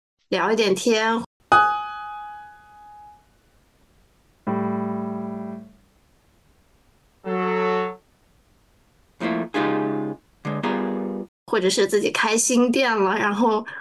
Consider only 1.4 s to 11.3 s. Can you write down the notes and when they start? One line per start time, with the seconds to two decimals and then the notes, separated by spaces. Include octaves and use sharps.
1.52 G#5 D#6 F#6
4.47 A2 G3
7.26 F#3 A4
9.20 F2 F3 A3 A#3 E4
9.54 C#3 G#3 D#4 F4 G4 G#4
10.45 D3 G#3
10.63 G3 B3 F4 G#4 A#4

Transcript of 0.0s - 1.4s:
聊一点天，